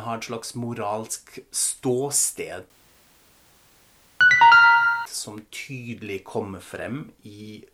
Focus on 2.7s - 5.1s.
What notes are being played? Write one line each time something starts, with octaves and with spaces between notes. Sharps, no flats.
F#6
B6
A#5
F6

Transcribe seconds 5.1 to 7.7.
som tydelig kommer frem i